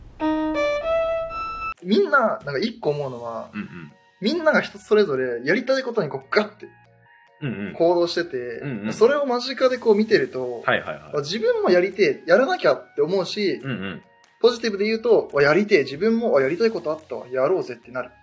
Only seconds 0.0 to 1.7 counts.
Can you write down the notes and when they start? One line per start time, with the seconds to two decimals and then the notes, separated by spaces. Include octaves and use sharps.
0.20 D#4
0.55 D5
0.84 E5
1.31 E6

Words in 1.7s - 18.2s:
みんな、なんか一個思うのは、うんうん。みんなが一つそれぞれやりたいことにこうガッてうんうん。行動してて、うんうんそれを間近でこう見てると、はいはいはい。自分もやりてえ、やらなきゃって思うし、うんうん。ポジティブで言うと、わやりてえ、自分もあやりたいことあったわ、やろうぜってなる。